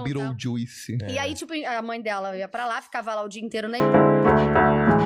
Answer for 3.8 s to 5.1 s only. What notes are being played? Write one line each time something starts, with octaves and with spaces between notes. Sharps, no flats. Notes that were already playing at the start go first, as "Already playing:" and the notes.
Already playing: D3 G#3 C4 E4
D3 G#3 C4 E4
D2 D3 A3
D2 D3 A3
A2 E3 G#3